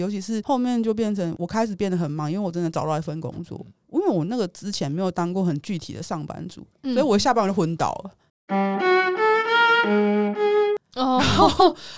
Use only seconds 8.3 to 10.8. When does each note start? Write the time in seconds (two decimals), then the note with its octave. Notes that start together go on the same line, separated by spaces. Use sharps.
8.50 G3
8.81 F#4
9.19 A4
9.49 A#4
9.88 G#3
10.37 G#4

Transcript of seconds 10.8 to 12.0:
哦， 然后